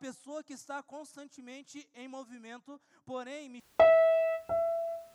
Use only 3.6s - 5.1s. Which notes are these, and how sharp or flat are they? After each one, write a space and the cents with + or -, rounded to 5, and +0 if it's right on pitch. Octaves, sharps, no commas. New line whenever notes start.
E5 -20
E5 +20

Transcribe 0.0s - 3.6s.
pessoa que está constantemente em movimento, porém me